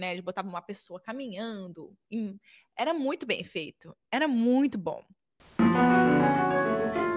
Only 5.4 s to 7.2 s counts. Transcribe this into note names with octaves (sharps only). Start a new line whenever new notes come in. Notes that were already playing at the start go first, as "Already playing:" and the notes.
F3
B3
F#4
D3
C#4
F#4
C#5
A3
A3
F4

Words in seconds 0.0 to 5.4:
né? Eles botavam uma pessoa caminhando. Era muito bem feito. Era muito bom.